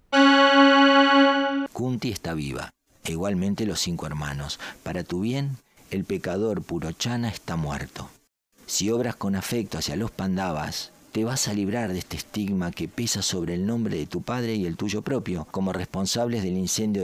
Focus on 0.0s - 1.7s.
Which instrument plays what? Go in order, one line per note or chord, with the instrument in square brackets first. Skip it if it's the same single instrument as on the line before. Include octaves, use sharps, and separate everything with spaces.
[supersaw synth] C#4 F#6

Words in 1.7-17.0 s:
Kunti está viva, e igualmente los cinco hermanos. Para tu bien, el pecador Purochana está muerto. Si obras con afecto hacia los pandavas, te vas a librar de este estigma que pesa sobre el nombre de tu padre y el tuyo propio como responsables del incendio